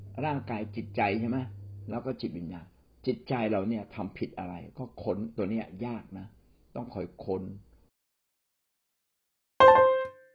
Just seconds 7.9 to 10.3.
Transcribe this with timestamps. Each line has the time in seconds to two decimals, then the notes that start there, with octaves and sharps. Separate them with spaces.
9.60 C5
9.68 A5
9.75 C5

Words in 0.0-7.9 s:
ร่างกายจิตใจใช่ไหมแล้วก็จิตวิญญาณจิตใจเราเนี่ยทำผิดอะไร ก็ค้นตัวเนี้ยยากนะต้องคอยค้น